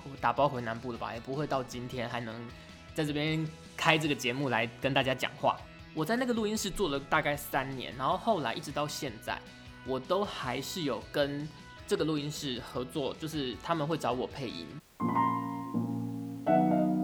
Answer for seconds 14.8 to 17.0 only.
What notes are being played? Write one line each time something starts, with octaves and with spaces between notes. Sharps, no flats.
A#2 F3 A#3 C#4 C6
B5
A#5 C6
A#2 F3 A#3 C#4
D#3 F#3 B3 E5 F#5
D#5 F5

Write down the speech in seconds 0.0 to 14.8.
打包回南部了吧，也不会到今天还能在这边开这个节目来跟大家讲话。我在那个录音室做了大概三年，然后后来一直到现在，我都还是有跟这个录音室合作，就是他们会找我配音，